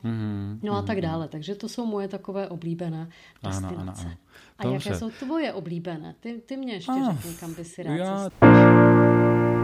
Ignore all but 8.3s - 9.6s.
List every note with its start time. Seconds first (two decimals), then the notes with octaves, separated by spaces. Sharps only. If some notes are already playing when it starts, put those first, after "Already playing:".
8.42 A#2 F3 A#3 D4